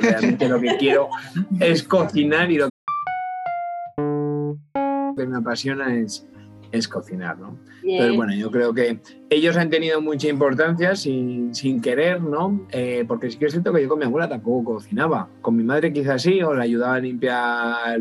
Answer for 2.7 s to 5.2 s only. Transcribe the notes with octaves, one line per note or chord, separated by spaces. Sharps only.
D6
F#5
F5
D3
C#4